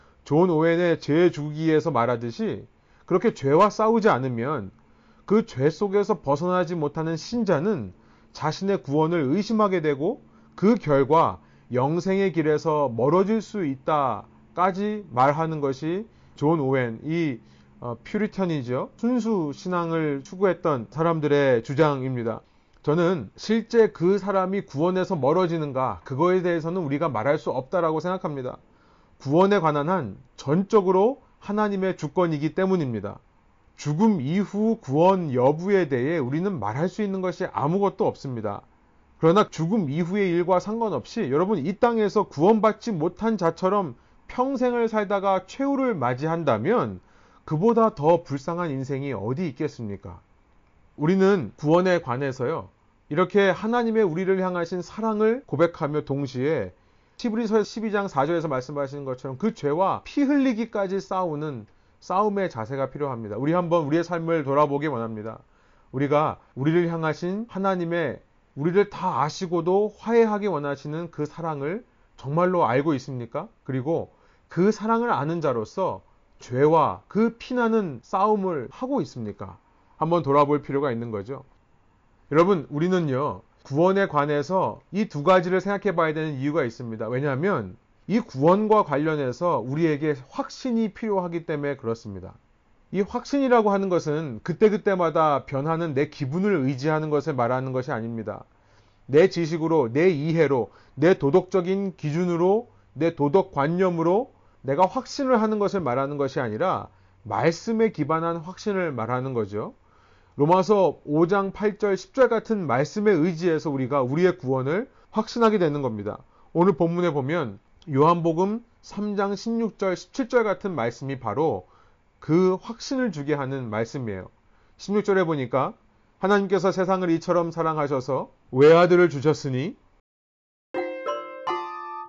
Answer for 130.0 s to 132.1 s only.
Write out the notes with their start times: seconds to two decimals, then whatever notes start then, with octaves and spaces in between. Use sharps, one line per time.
130.74 D#4 F4 C5 F#5
131.06 A#4 D5 C6
131.47 F4 F#5 A5 C6 D6 D#6